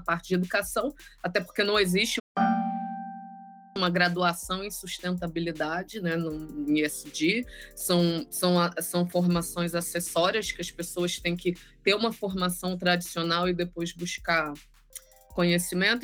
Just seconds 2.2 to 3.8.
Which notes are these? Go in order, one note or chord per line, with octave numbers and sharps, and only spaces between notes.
F#3 A3 A#3 G5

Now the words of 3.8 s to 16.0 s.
uma graduação em sustentabilidade né, no ISD, são, são, são formações acessórias que as pessoas têm que ter uma formação tradicional e depois buscar conhecimento.